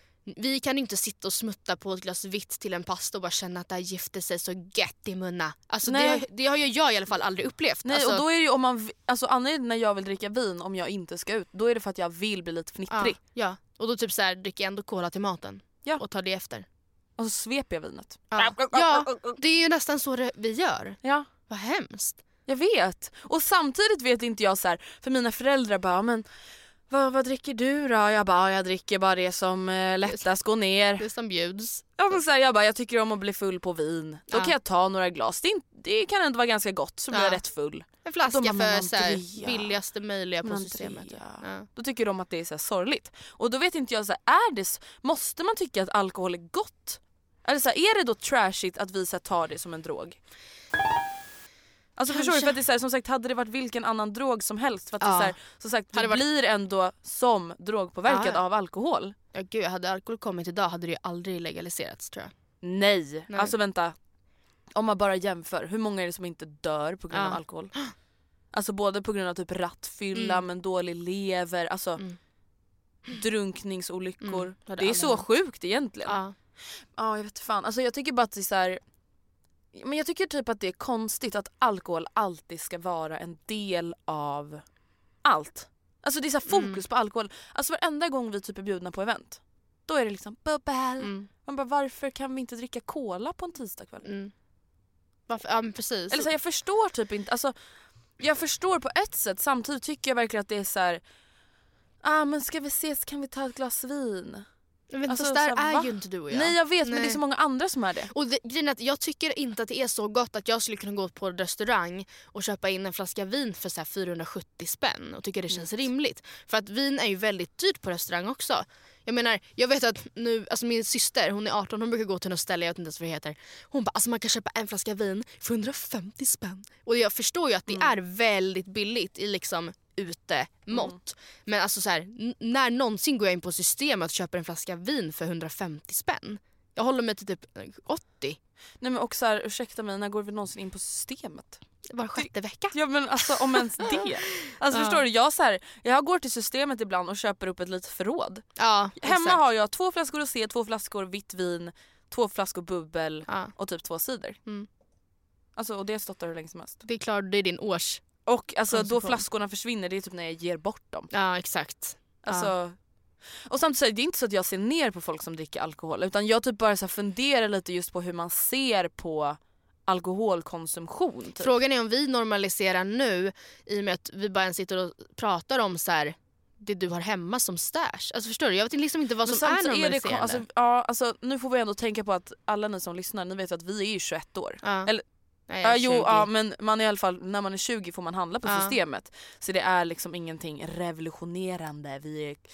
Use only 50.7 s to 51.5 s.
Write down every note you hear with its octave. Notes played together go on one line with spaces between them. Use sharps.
G#6
G5
A5
A#5
G5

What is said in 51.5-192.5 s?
Alltså förstår du? Kanske. För att det är så här, som sagt hade det varit vilken annan drog som helst för att det är Ja. så här, som sagt, du varit- blir ändå som drogpåverkad Ja, ja. av alkohol. Ja, gud, hade alkohol kommit idag hade det ju aldrig legaliserats tror jag. Nej. Nej. alltså vänta. Om man bara jämför, hur många är det som inte dör på grund Ja. av alkohol? Alltså både på grund av typ rattfylla Mm. men dålig lever, alltså Mm. drunkningsolyckor. Mm, det är så sjukt egentligen. Ja. Ja jag vet fan, alltså jag tycker bara att det är så här. Men jag tycker typ att det är konstigt att alkohol alltid ska vara en del av allt. Alltså det är så här fokus på alkohol. Alltså varenda gång vi typ är bjudna på event. Då är det liksom bubbel. Mm. Man bara varför kan vi inte dricka cola på en tisdagkväll? Mm. Varför? Ja men precis. Eller så här, jag förstår typ inte, alltså jag förstår på ett sätt samtidigt tycker jag verkligen att det är så här. Ah men ska vi ses kan vi ta ett glas vin? Jag vet, alltså, fast där här, är va? ju inte du och jag. Nej jag vet men det är Nej. så många andra som är det. Och det, grejen är att jag tycker inte att det är så gott att jag skulle kunna gå på restaurang och köpa in en flaska vin för så här 470 spänn och tycka det känns rimligt. För att vin är ju väldigt dyrt på restaurang också. Jag menar, jag vet att nu, alltså min syster, hon är 18, hon brukar gå till något ställe, jag vet inte ens vad det heter. Hon bara, alltså man kan köpa en flaska vin för 150 spänn. Och jag förstår ju att det är väldigt billigt i liksom utemått. Men alltså så här, när någonsin går jag in på systemet och köper en flaska vin för 150 spänn? Jag håller mig till typ eh, 80 Nej men också här, ursäkta mig, när går vi någonsin in på systemet? var sjätte vecka. Ja men alltså om ens det. Alltså Ja. förstår du, jag, så här, jag går till systemet ibland och köper upp ett litet förråd. Ja, Hemma exakt. har jag två flaskor rosé, två flaskor vitt vin, två flaskor bubbel Ja. och typ två cider. Mm. Alltså och det stått där hur länge som helst. Det är klart, det är din års. Och alltså då flaskorna försvinner det är typ när jag ger bort dem. Ja exakt. Alltså, Och samtidigt så är det inte så att jag ser ner på folk som dricker alkohol utan jag typ bara så funderar lite just på hur man ser på alkoholkonsumtion. Typ. Frågan är om vi normaliserar nu i och med att vi bara ens sitter och pratar om så här, det du har hemma som stash. Alltså förstår du? Jag vet liksom inte vad Men som är samtidigt är det, normaliserande. alltså, ja, alltså, nu får vi ändå tänka på att alla ni som lyssnar, ni vet att vi är ju 21 år. ja. Eller, Nej, ja, jo, 20. ja, men man i alla fall, när man är 20 får man handla på Ja. systemet. Så det är liksom ingenting revolutionerande, vi är,